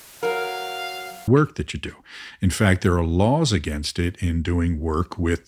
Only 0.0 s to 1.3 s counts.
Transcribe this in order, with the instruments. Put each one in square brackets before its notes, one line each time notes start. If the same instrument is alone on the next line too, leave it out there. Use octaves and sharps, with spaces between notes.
[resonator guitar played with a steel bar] F#3 A#4 [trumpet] F5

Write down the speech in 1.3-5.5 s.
work that you do. In fact, there are laws against it in doing work with